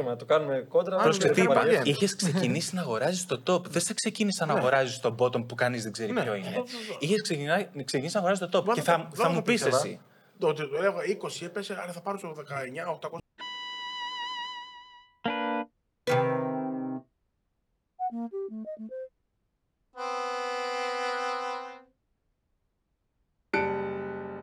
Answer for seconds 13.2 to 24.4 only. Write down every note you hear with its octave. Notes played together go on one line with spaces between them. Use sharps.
B5
A#3 D4 B4
C3 D#3 B4
F#5
A#3
G4
A3
D#5
A3
C5
B3 C4
F#1 G3 A5 F#6 C#7 D7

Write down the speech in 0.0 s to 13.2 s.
Να το κάνουμε κόντρα. αν Πρόσεξε δεν τι θα είπα. πάρει. Είχες ξεκινήσει να αγοράζεις το top. Δεν σε ξεκίνησα να αγοράζεις το bottom που κανείς δεν ξέρει Ναι. ποιο είναι. Είχες ξεκινήσει να αγοράζεις το top. Δώνα Και το- θα, δώνα θα το μου πεις πίστευα. εσύ. Το, το, το, έλεγα 20 έπεσε, άρα θα πάρω στο 19, 800.